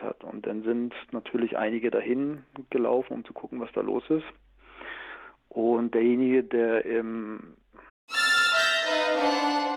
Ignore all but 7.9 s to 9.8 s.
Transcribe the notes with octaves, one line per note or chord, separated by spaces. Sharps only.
E6 F6 A6
E5 G6 A#6
D#4 B4 D#5 F5
D4 C5 F#5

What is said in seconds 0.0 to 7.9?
hat. Und dann sind natürlich einige dahin gelaufen, um zu gucken, was da los ist. Und derjenige, der im